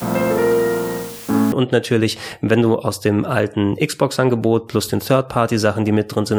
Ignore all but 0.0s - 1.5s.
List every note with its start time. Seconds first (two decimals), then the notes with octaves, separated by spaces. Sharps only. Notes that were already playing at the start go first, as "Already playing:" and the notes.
Already playing: C2 A#2 F3 A3
0.15 C5
0.30 A4
0.38 A#4
1.29 A2 A3 C#4